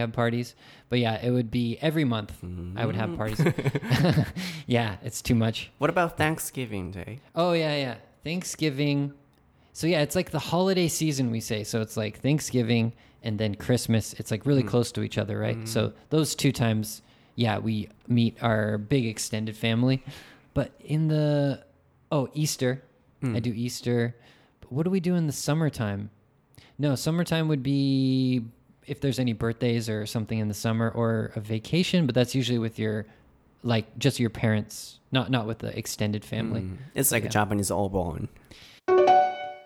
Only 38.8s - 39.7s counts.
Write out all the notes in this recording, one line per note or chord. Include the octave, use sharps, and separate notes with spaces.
F#4
D5
F#5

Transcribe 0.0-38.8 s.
have parties. But yeah, it would be every month I would have mm. parties. yeah, it's too much. What about Thanksgiving Day? Oh, yeah, yeah. Thanksgiving. So yeah, it's like the holiday season, we say. So it's like Thanksgiving and then Christmas. It's like really mm. close to each other, right? So mm. those two times, yeah, we meet our big extended family. But in the, oh, Easter, I do Easter. But what do we do in the summertime? No, summertime would be if there's any birthdays or something in the summer or a vacation, but that's usually with your, like, just your parents, not not with the extended family. Mm. It's like Yeah. a Japanese Obon.